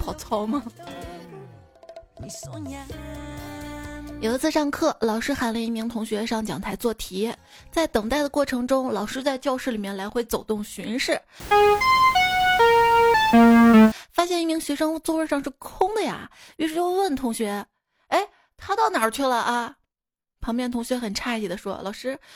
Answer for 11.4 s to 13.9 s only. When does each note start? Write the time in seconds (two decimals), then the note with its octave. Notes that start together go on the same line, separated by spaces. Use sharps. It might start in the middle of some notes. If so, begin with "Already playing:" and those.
11.51 G#4
11.81 C6
12.15 F#5
12.59 A#4
13.14 A5
13.33 A#3
13.73 A3